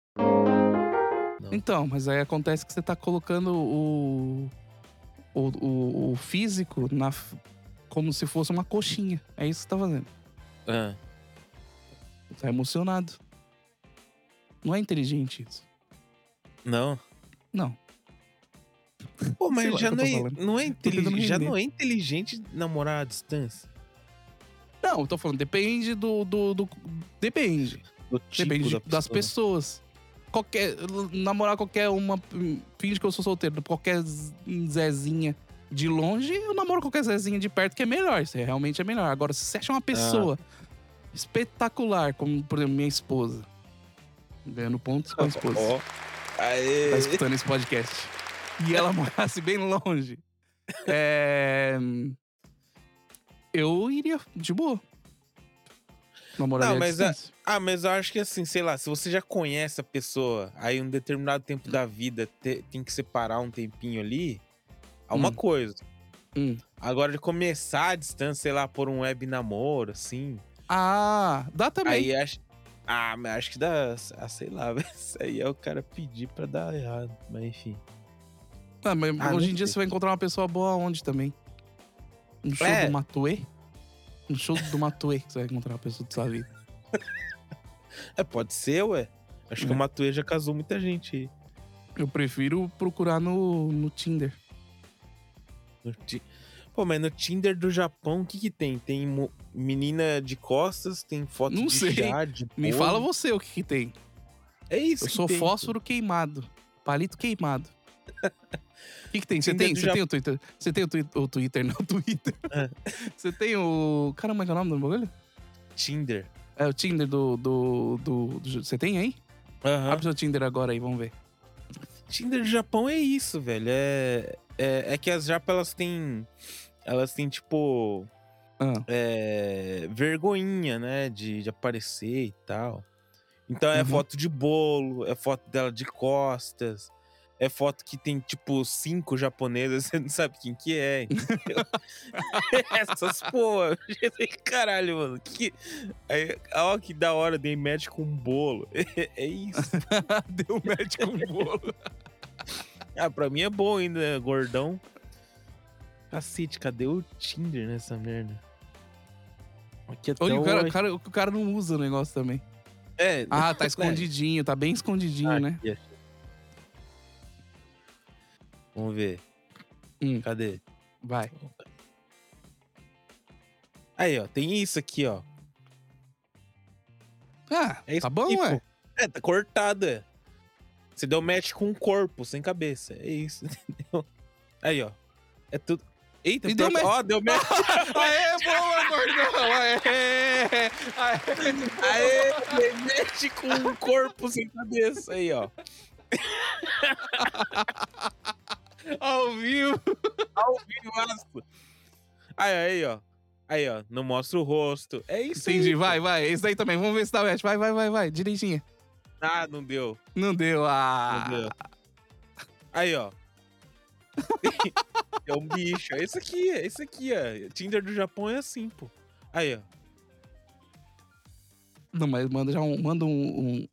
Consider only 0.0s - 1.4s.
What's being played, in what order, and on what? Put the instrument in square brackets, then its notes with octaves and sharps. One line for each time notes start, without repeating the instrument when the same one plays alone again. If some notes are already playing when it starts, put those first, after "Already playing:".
[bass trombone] G#2 [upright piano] A#3 C#4
[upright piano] C4 D#4
F4 G#4
G4 A#4
F4 G#4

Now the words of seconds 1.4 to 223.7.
não. Então, mas aí acontece que você tá colocando o. o, o, o físico na, como se fosse uma coxinha. É isso que você tá fazendo. Ah, tá emocionado. Não é inteligente isso. não. Não. Pô, mas já o que não é, não é inteligente. Já não é inteligente namorar à distância. Não, eu tô falando, depende do. do, do- depende. Do tipo Depende de- da das pessoa. pessoas. Qualquer. Namorar qualquer uma. Finge que eu sou solteiro. Qualquer Zezinha de longe, eu namoro qualquer Zezinha de perto, que é melhor. Isso é- realmente é melhor. Agora, se você acha uma pessoa espetacular, como, por exemplo, minha esposa. Ganhando pontos com a esposa. Ó. Aê. Tá escutando esse podcast. E ela morasse bem longe. É. Eu iria de boa. Namoraria Não, mas a- distância. Ah, mas eu acho que assim, sei lá, se você já conhece a pessoa, aí um determinado tempo da vida te- tem que separar um tempinho ali, é uma Hum. coisa. Hum. Agora de começar a distância, sei lá, por um web namoro, assim. Ah, dá também. Aí acho. Ah, mas acho que dá. Ah, sei lá, isso aí é o cara pedir pra dar errado. Mas enfim. Ah, mas Ah, hoje em dia sei. você vai encontrar uma pessoa boa onde também? No show É. do Matuê? No show do Matuê que você vai encontrar uma pessoa de sua vida. É, pode ser, ué. Acho que É. o Matuê já casou muita gente aí. Eu prefiro procurar no, no Tinder. No Ti- Pô, mas no Tinder do Japão, o que que tem? Tem menina de costas, tem foto Não de sei. chá, de Me bolo. fala você o que, que tem. É isso Eu que sou tem. fósforo queimado. Palito queimado. O que, que tem? Você tem, você tem o Twitter? Você tem o, twi- o Twitter, não o Twitter. É. Você tem o. Caramba, é que é o nome do bagulho? Tinder. É o Tinder do. do, do, você tem aí? Aham. Abre seu Tinder agora aí, vamos ver. Tinder do Japão é isso, velho. É, é, é que as japas, elas têm. Elas têm, tipo. Ah, é, vergonhinha, né? De, de aparecer e tal. Então é Uhum. foto de bolo, é foto dela de costas, é foto que tem, tipo, cinco japonesas, você não sabe quem que é? Essas porra. Caralho, mano. Que... Aí, ó, que da hora, dei match com um bolo. É, isso. Deu match com o bolo. Ah, pra mim é bom ainda, né, gordão. Cacete, cadê o Tinder nessa merda? Aqui até Olha, o cara, o, cara, o cara não usa o negócio também. É, Ah, tá escondidinho, tá bem escondidinho, Ah, né? aqui. Vamos ver. Hum. Cadê? Vai. Aí, ó, tem isso aqui, ó. Ah, É isso tá bom, aqui, ué. É, tá cortado, é. Você deu match com um corpo, sem cabeça. É isso, entendeu? Aí, ó. É tudo. Eita, E deu match. Ó, deu match. Aê, boa, gordão! Aê! Aê! Aê, deu match com um corpo sem cabeça. Aí, ó. Ao vivo! Ao vivo. Aí, aí, ó. Aí, ó. Não mostra o rosto. É isso Entendi, aí. vai, vai. Esse daí também. Vamos ver se dá match. Vai, vai, vai, vai. Direitinho. Ah, não deu. Não deu. Ah. Não deu. Aí, ó. é um bicho. É esse aqui, é esse aqui, ó. Tinder do Japão é assim, pô. Aí, ó. Não, mas manda já um, manda um, um-